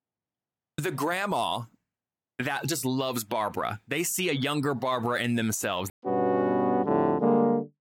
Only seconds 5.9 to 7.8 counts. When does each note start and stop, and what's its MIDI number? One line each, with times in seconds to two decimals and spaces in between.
6.05 6.80 43
6.05 6.80 47
6.05 6.80 59
6.05 6.80 61
6.05 6.80 66
6.85 7.14 41
6.85 7.14 45
6.85 7.14 50
6.85 7.14 55
7.20 7.58 50
7.20 7.58 55
7.20 7.58 56
7.20 7.58 58